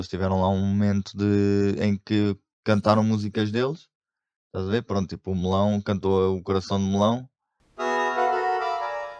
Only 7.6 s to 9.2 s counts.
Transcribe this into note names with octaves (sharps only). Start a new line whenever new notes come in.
B3 F#4 G#4 E5 D#6 F6
F#4 A4 B4 F5 F#5
F#4 A4 A#4 A5 B5
F5 B5 D6 E6
D5 G#5 A#5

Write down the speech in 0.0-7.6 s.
Eles tiveram lá um momento de, em que cantaram músicas deles, estás a ver? Pronto, tipo o Melão cantou o Coração de Melão